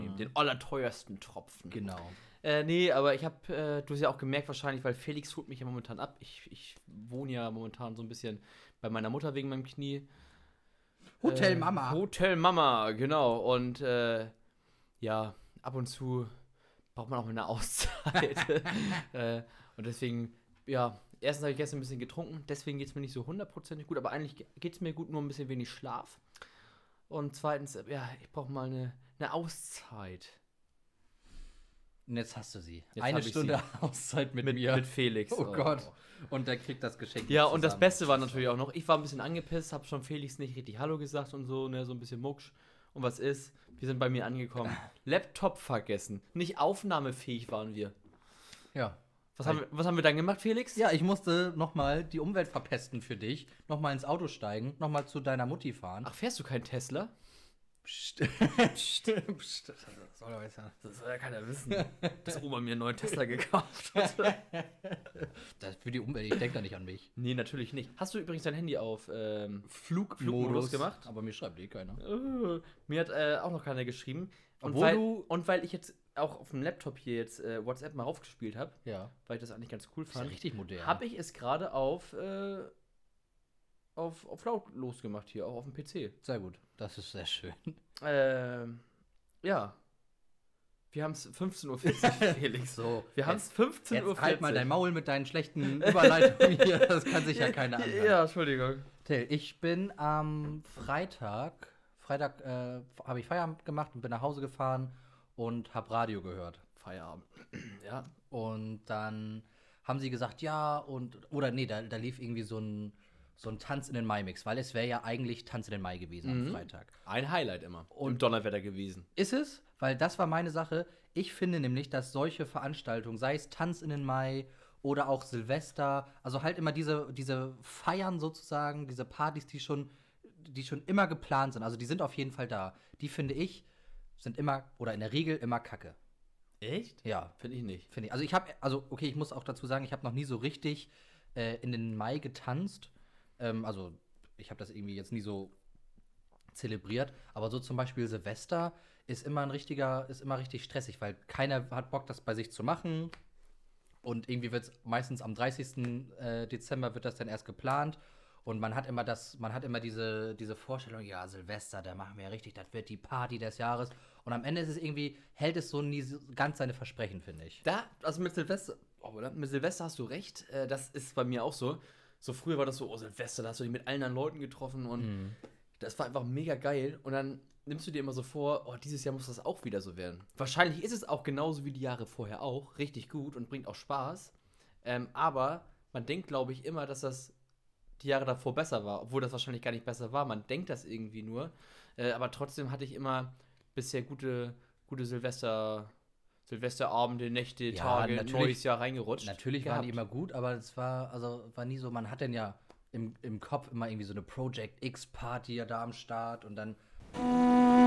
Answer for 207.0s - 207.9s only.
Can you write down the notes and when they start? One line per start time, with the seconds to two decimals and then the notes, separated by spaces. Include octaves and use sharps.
207.19 B3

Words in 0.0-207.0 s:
nehmen, den allerteuersten Tropfen. Genau. Äh, nee, aber ich habe, äh, du hast ja auch gemerkt wahrscheinlich, weil Felix holt mich ja momentan ab. Ich, ich wohne ja momentan so ein bisschen bei meiner Mutter wegen meinem Knie. Hotel Äh, Mama. Hotel Mama, genau. Und äh, ja, ab und zu braucht man auch mal eine Auszeit. äh, und deswegen, ja, erstens habe ich gestern ein bisschen getrunken, deswegen geht es mir nicht so hundertprozentig gut, aber eigentlich geht es mir gut, nur ein bisschen wenig Schlaf. Und zweitens, äh, ja, ich brauche mal eine, eine Auszeit. Und jetzt hast du sie. Jetzt Eine Stunde Auszeit mit, Mit, mir. mit Felix. oh Gott. Und der kriegt das Geschenk. Ja, nicht und das zusammen. Beste war natürlich auch noch, ich war ein bisschen angepisst, habe schon Felix nicht richtig Hallo gesagt und so, ne, so ein bisschen mucksch. Und was ist? Wir sind bei mir angekommen. Laptop vergessen. Nicht aufnahmefähig waren wir. Ja. Was haben, wir, was haben wir dann gemacht, Felix? Ja, ich musste nochmal die Umwelt verpesten für dich. Nochmal ins Auto steigen. Nochmal zu deiner Mutti fahren. Ach, fährst du kein Tesla? Psst. Psst. Psst. Das soll jetzt ja. Das soll ja keiner wissen, dass Oma mir einen neuen Tesla gekauft hat. Das für die Umwelt. Ich denke da nicht an mich. nee, natürlich nicht. Hast du übrigens dein Handy auf ähm, Flugmodus Flugmodus gemacht? Aber mir schreibt eh keiner. Äh, mir hat äh, auch noch keiner geschrieben. Und Obwohl weil, du- und weil ich jetzt auch auf dem Laptop hier jetzt äh, WhatsApp mal raufgespielt habe, Ja. weil ich das eigentlich ganz cool ja fand, richtig modern. habe ich es gerade auf, äh, auf, auf lautlos gemacht hier, auch auf dem PC. Sehr gut. Das ist sehr schön. Ähm, ja. Wir haben es 15.40 Uhr, Felix. So. Wir haben es 15.40 Jetzt Uhr. halt mal dein Maul mit deinen schlechten Überleitungen hier. Das kann sich ja keiner anhören. Ja, Entschuldigung. Till, ich bin am Freitag, Freitag äh, habe ich Feierabend gemacht und bin nach Hause gefahren und habe Radio gehört. Feierabend. Ja. Und dann haben sie gesagt, ja, und, oder nee, da, da lief irgendwie so ein, so ein Tanz in den Mai-Mix, weil es wäre ja eigentlich Tanz in den Mai gewesen am Freitag. Ein Highlight immer. Und Donnerwetter gewesen. Ist es? Weil das war meine Sache. Ich finde nämlich, dass solche Veranstaltungen, sei es Tanz in den Mai oder auch Silvester, also halt immer diese, diese Feiern sozusagen, diese Partys, die schon, die schon immer geplant sind, also die sind auf jeden Fall da. Die finde ich, sind immer oder in der Regel immer kacke. Echt? Ja, Finde ich nicht. finde ich. Also ich habe, also okay, ich muss auch dazu sagen, ich habe noch nie so richtig äh, in den Mai getanzt. Ähm, also ich habe das irgendwie jetzt nie so zelebriert, aber so zum Beispiel Silvester ist immer ein richtiger, ist immer richtig stressig, weil keiner hat Bock, das bei sich zu machen. Und irgendwie wird es meistens am 30. äh, Dezember wird das dann erst geplant. Und man hat immer das, man hat immer diese, diese Vorstellung, ja, Silvester, da machen wir ja richtig, das wird die Party des Jahres. Und am Ende ist es irgendwie, hält es so nie ganz seine Versprechen, finde ich. Da, also mit Silvester, oh? Mit Silvester hast du recht. Äh, das ist bei mir auch so. So früher war das so, oh Silvester, da hast du dich mit allen anderen Leuten getroffen und das war einfach mega geil. Und dann nimmst du dir immer so vor, oh, dieses Jahr muss das auch wieder so werden. Wahrscheinlich ist es auch genauso wie die Jahre vorher auch, richtig gut und bringt auch Spaß. Ähm, aber man denkt, glaube ich, immer, dass das die Jahre davor besser war, obwohl das wahrscheinlich gar nicht besser war. Man denkt das irgendwie nur. Äh, aber trotzdem hatte ich immer bisher gute, gute Silvester, Silvesterabende, Nächte, Ja, Tage, neues Jahr reingerutscht. Natürlich waren die gehabt. immer gut, aber es war, also war nie so, man hat dann ja im, im Kopf immer irgendwie so eine Project X-Party ja da am Start und dann